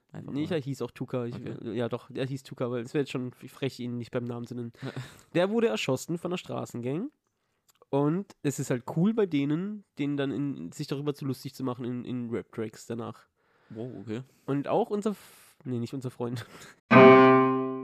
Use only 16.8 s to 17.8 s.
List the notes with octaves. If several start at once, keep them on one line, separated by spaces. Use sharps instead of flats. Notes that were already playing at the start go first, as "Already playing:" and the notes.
C3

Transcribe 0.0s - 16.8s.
Einfach Nee, mal. er hieß auch Tuka. Ich, Okay. Ja, doch, er hieß Tuka, weil es wäre jetzt schon frech, ihn nicht beim Namen zu nennen. Der wurde erschossen von der Straßengang. Und es ist halt cool bei denen, denen dann in, sich darüber zu lustig zu machen in, in Rap-Tracks danach. Wow, okay. Und auch unser, nee, nicht unser Freund,